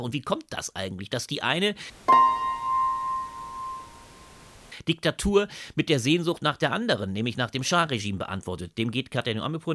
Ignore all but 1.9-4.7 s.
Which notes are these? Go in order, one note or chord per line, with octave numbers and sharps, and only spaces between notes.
A#5 C6